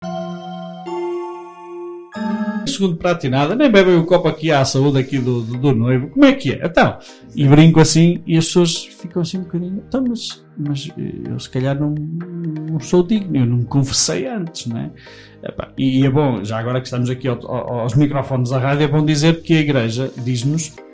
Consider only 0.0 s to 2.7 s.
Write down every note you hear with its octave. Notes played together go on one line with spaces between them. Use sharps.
F3 E5 F#5 G7
F4 A5 C#6
G3 A3 D#5 A5 D#6 G#6
G#3